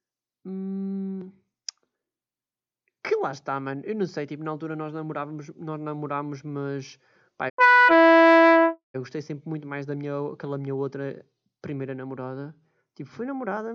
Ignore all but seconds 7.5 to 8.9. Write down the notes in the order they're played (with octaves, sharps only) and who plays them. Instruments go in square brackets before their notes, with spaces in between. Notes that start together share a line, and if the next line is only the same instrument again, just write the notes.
[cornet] B4
E4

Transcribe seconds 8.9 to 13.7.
eu gostei sempre muito mais da minha, aquela minha outra primeira namorada. Tipo, foi namorada,